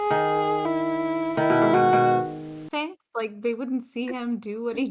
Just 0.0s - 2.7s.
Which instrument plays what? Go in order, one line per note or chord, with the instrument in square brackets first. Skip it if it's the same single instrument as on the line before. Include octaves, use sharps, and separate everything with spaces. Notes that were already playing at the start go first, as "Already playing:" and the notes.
Already playing: [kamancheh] G#4
[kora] D#3
[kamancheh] E4
[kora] D#3 [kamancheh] E4
[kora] B2
G#2
[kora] B2 [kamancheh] F#4
[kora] B2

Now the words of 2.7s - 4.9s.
tanks. Like they wouldn't see him do what he